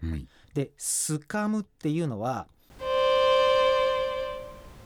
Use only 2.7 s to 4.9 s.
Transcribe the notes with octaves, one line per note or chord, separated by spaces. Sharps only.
C5 D5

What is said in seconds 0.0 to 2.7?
はい。でスカムっていうのは